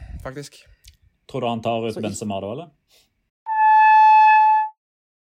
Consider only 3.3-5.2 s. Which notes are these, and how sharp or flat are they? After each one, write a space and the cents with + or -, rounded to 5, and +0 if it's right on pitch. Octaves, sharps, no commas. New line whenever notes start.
A5 -30